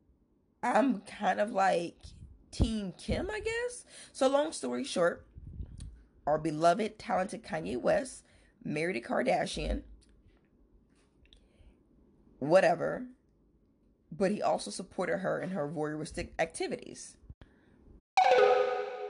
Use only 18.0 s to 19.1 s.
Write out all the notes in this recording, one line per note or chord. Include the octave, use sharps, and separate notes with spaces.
F#5
C5
B4
G#4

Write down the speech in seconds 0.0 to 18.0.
I'm kind of like Team Kim, I guess. So, long story short, our beloved, talented Kanye West married a Kardashian. Whatever. But he also supported her in her voyeuristic activities.